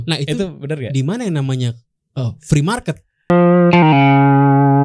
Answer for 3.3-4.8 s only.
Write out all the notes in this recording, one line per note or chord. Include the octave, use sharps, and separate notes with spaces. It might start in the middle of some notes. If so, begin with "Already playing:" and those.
Already playing: F3
F3
D#3
C#3